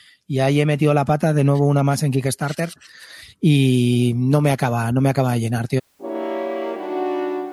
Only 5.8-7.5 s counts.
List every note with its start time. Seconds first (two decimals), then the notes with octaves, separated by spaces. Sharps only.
6.01 F#3 A#3 D4 E4 G4 C#5
6.75 G3 D4 D#4 F#4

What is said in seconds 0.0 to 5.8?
y ahí he metido la pata de nuevo una más en Kickstarter y no me acaba, no me acaba de llenar, tío.